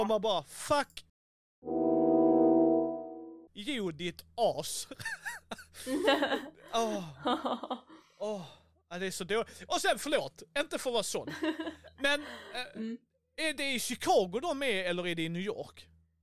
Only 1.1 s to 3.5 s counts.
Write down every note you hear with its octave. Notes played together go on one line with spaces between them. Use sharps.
D#2 B3 E4 A#4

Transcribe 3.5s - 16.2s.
you ditt as. Åh. Åh, ja, det är så dåligt. Och sen förlåt, inte för att vara sån. Men eh, är det i Chicago de är eller är det i New York?